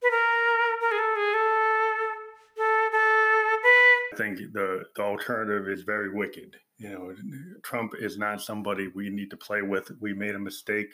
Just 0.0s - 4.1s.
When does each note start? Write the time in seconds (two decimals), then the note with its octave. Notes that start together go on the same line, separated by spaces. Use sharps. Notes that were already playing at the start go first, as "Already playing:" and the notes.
0.02 B4
0.11 A#4
0.81 A#4
0.91 G#4
0.99 A4
1.16 G#4
1.34 A4
2.58 A4
2.92 A4
3.63 B4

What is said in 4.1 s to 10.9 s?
think the, the alternative is very wicked. You know, Trump is not somebody we need to play with. We made a mistake